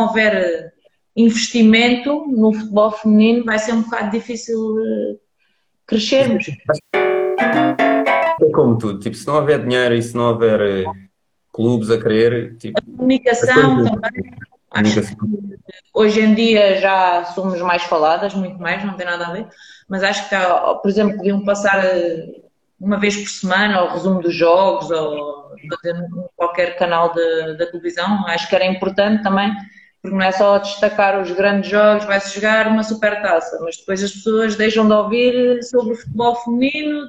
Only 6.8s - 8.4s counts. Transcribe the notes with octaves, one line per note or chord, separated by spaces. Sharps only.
F#4 G#4 D5
A#3 B3 E5 G5
C3 D#4 F5
C#4 A4 E5 F5
C#5 E5 F5 G5 B5
E5 B5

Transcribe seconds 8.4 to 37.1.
que é como tudo, tipo, se não houver dinheiro e se não houver eh, clubes a querer, tipo, A comunicação também. Acho que hoje em dia já somos mais faladas, muito mais, não tem nada a ver, mas acho que, por exemplo, podiam passar eh, uma vez por semana o resumo dos jogos ou fazer qualquer canal da televisão. Acho que era importante também, porque não é só destacar os grandes jogos, vai-se jogar uma super taça, mas depois as pessoas deixam de ouvir sobre o futebol feminino